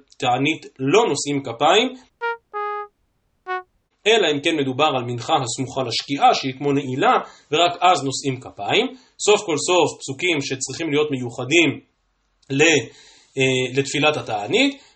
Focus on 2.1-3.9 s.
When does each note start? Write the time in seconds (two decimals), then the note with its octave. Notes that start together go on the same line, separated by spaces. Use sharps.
2.22 A#4
2.54 G#4
3.48 F#4